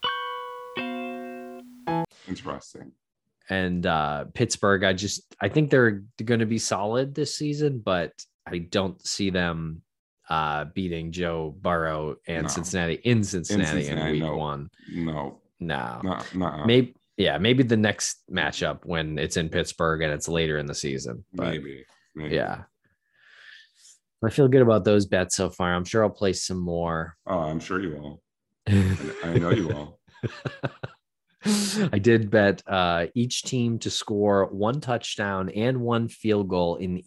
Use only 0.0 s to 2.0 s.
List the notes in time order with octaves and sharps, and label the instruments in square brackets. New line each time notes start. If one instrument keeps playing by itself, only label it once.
[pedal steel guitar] B4 C#6 G6
[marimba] B3 [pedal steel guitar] F#4 C5 F5
[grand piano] E3 G#5 [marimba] B4 E5 A5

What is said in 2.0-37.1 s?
Interesting. And uh Pittsburgh, I just I think they're going to be solid this season, but I don't see them uh beating Joe Burrow and No. Cincinnati in Cincinnati in, Cincinnati, week no. one. No, No. no, no. Maybe yeah, maybe the next matchup when it's in Pittsburgh and it's later in the season. Maybe. maybe. yeah. I feel good about those bets so far. I'm sure I'll place some more. Oh, I'm sure you will. I know you will. I did bet uh, each team to score one touchdown and one field goal in